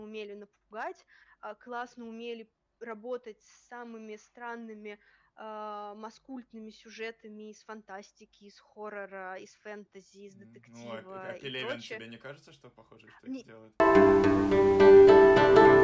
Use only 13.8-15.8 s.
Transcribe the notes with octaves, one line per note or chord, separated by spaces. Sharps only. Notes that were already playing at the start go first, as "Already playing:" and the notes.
Already playing: E4 G4 A4 C5
G2
G2
G3
G3 D4 G4
G3 E4 A4
C3 D4 G4
E4 A4
C3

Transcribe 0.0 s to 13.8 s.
умели напугать, а, классно умели работать с самыми странными э, маскультными сюжетами из фантастики, из хоррора, из фэнтези, из детектива ну, а, а Пелевин тебе не кажется, что похоже, что не, делает?